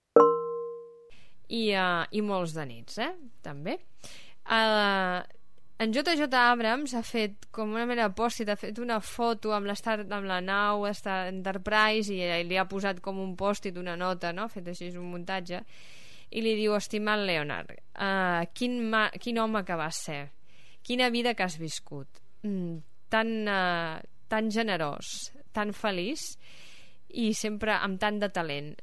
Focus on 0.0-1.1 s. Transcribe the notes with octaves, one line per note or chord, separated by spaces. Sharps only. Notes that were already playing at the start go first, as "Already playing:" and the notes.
A#4 C6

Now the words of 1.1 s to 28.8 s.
i, uh, i molts de nits eh? també. Uh, en JJ Abrams ha fet com una mena pòstit, ha fet una foto amb, l'Star- amb la nau Star Enterprise i, i li ha posat com un pòstit una nota, no? ha fet així un muntatge. I li diu, estimat Leonard uh, quin, ma quin home que vas ser? Quina vida que has viscut? Mm, tan, uh, tan generós tan feliç i sempre amb tant de talent.